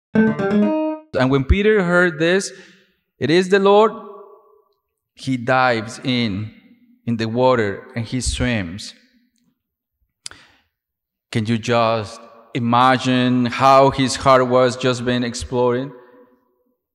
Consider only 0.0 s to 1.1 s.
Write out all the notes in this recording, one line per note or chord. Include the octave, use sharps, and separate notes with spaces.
A3
D3
G3
G#3
D#4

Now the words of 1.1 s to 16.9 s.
And when Peter heard this, it is the Lord, he dives in in the water and he swims. Can you just imagine how his heart was just been exploring?